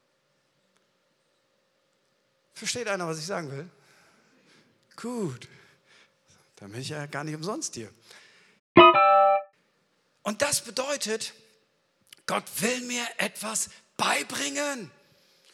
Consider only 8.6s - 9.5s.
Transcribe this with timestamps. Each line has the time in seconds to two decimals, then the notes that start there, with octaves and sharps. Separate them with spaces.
8.77 F4 E5 B5 D#6
8.94 D5 G5 E6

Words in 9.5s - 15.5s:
Und das bedeutet, Gott will mir etwas beibringen.